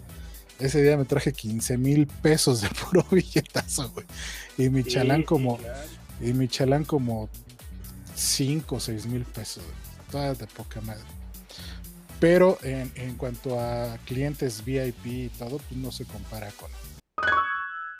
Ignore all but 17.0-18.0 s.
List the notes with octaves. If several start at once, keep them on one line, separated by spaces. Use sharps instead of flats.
C#6 D#6 E6 F#6 G#6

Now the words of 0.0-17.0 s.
Ese día me traje 15 mil pesos de puro billetazo, güey. Y mi chalán como. Y mi chalán como 5 o 6 mil pesos, Todas de poca madre. Pero en, en, cuanto a clientes VIP y todo, pues no se compara con,